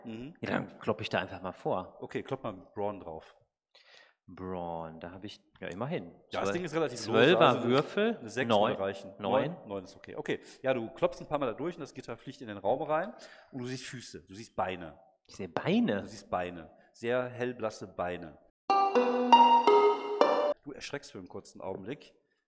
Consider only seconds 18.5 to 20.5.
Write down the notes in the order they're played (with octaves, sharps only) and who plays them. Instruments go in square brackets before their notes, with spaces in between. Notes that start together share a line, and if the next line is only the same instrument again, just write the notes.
[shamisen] G4
B3
A#5
G#4
D5